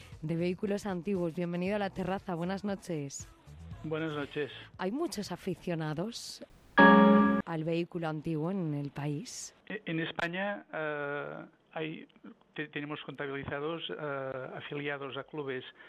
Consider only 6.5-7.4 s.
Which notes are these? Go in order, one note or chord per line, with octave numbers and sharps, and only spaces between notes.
F#3 G#3 C#4 A#5 D6 G#6